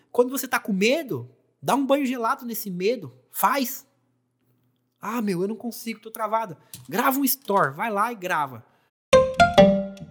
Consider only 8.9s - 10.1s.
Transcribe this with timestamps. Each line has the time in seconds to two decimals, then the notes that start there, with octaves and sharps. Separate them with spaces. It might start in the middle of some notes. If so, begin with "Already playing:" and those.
9.13 C5
9.40 F5
9.58 G3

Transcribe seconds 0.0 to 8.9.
Quando você está com medo, dá um banho gelado nesse medo. Faz. Ah, meu, eu não consigo, tô travada. Grava um store, vai lá e grava.